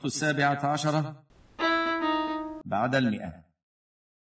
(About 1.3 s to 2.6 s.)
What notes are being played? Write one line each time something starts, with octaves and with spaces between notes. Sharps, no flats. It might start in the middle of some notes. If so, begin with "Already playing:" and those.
E4
D#4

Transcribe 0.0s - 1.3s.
السابعة عشرة